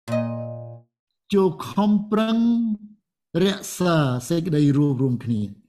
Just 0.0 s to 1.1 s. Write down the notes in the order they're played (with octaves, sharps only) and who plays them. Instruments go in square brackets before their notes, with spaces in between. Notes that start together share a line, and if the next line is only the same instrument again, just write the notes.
[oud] A#2 D#5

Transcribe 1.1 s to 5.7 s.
ចូលខំប្រឹងរក្សាសេចក្តីរួបរวมគ្នា